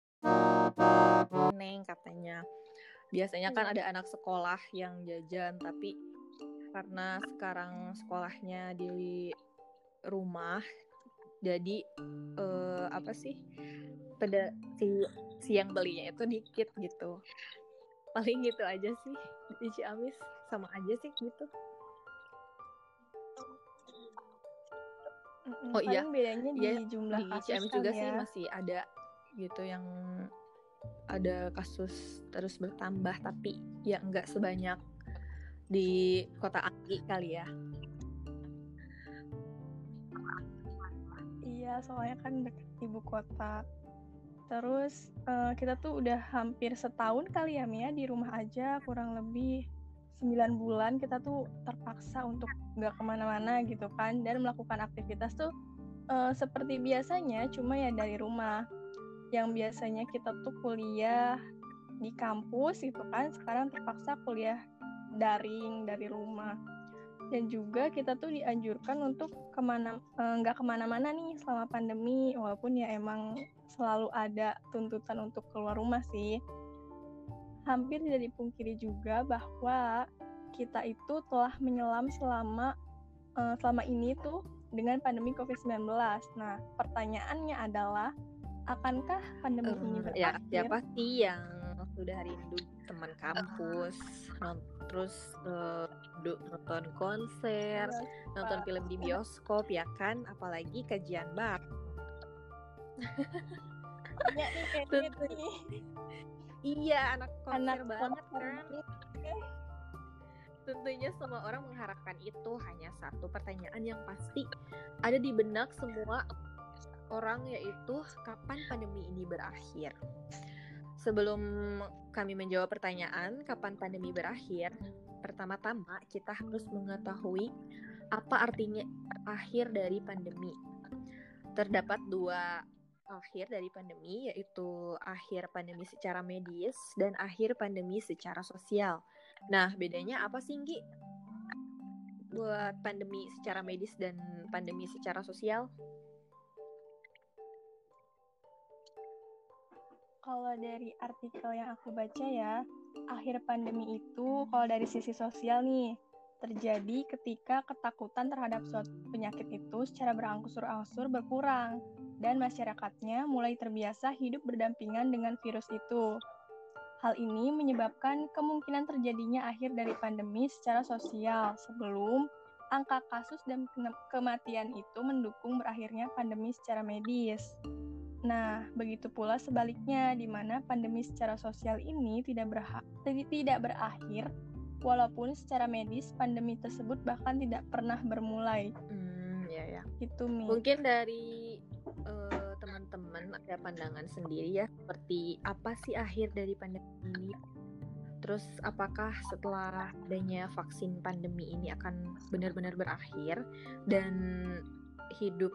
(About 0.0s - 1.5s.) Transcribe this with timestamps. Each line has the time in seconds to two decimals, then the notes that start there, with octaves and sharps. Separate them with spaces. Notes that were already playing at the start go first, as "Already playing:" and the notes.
0.24 A#2 F#3 A#3 D#4
0.79 A#2 F#3 A#3 D#4
1.32 D3 F#3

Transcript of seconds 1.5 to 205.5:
neng katanya. Biasanya kan iya. ada anak sekolah yang jajan tapi karena sekarang sekolahnya di rumah jadi uh, apa sih pada si siang belinya itu dikit gitu. Paling gitu aja sih di Ciamis sama aja sih gitu Oh iya. bedanya di ya, jumlah di kasus CMS juga ya. sih masih ada gitu yang ada kasus terus bertambah tapi ya nggak sebanyak di kota Anggi kali ya. Iya soalnya kan dekat ibu kota. Terus uh, kita tuh udah hampir setahun kali ya Mia di rumah aja kurang lebih 9 bulan kita tuh terpaksa untuk nggak ke mana-mana gitu kan dan melakukan aktivitas tuh uh, seperti biasanya cuma ya dari rumah. Yang biasanya kita tuh kuliah di kampus gitu kan sekarang terpaksa kuliah daring dari rumah. Dan juga kita tuh dianjurkan untuk ke mana eh, nggak ke mana-mana nih selama pandemi walaupun ya emang selalu ada tuntutan untuk keluar rumah sih hampir tidak dipungkiri juga bahwa kita itu telah menyelam selama uh, selama ini tuh dengan pandemi COVID-19. Nah, pertanyaannya adalah akankah pandemi uh, ini berakhir? Ya, siapa sih yang sudah rindu teman kampus, terus uh, nonton konser, yes, nonton film di bioskop ya kan, apalagi kajian bar. Iya nih kayak nih. Iya, anak konser anak banget kan. Tentunya semua orang mengharapkan itu hanya satu pertanyaan yang pasti ada di benak semua orang yaitu kapan pandemi ini berakhir. Sebelum kami menjawab pertanyaan kapan pandemi berakhir, pertama-tama kita harus mengetahui apa artinya akhir dari pandemi. Terdapat dua akhir dari pandemi yaitu akhir pandemi secara medis dan akhir pandemi secara sosial. Nah, bedanya apa sih, Nggi? Buat pandemi secara medis dan pandemi secara sosial? kalau dari artikel yang aku baca ya, akhir pandemi itu kalau dari sisi sosial nih, terjadi ketika ketakutan terhadap suatu penyakit itu secara berangsur-angsur berkurang dan masyarakatnya mulai terbiasa hidup berdampingan dengan virus itu. Hal ini menyebabkan kemungkinan terjadinya akhir dari pandemi secara sosial sebelum angka kasus dan kematian itu mendukung berakhirnya pandemi secara medis. Nah, begitu pula sebaliknya, di mana pandemi secara sosial ini tidak, tidak berakhir, walaupun secara medis pandemi tersebut bahkan tidak pernah bermulai. Hmm, ya ya. Itu Mi. Mungkin dari uh, teman-teman ada pandangan sendiri ya, seperti apa sih akhir dari pandemi ini? Terus apakah setelah adanya vaksin pandemi ini akan benar-benar berakhir dan hidup